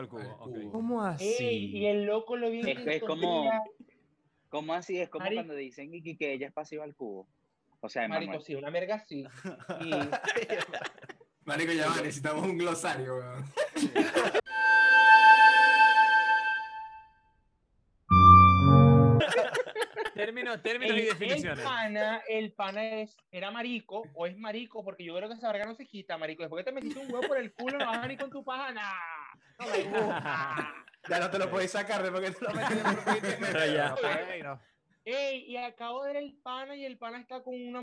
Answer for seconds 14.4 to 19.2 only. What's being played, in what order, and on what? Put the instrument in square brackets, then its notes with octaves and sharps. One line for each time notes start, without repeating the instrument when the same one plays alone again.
[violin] A5 G6
[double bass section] B1 [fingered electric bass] F#2 F#3 [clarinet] D6
[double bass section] A#2 C#3 A#3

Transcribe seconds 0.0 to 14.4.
al cubo, Al cubo. ¿Cómo Ey, y el loco lo vi en Es, es como, como así, es como Marico. cuando dicen que, que ella es pasiva al cubo. O sea, Marico, sí, una merga sí. Y, Marico, ya va, necesitamos un glosario, weón.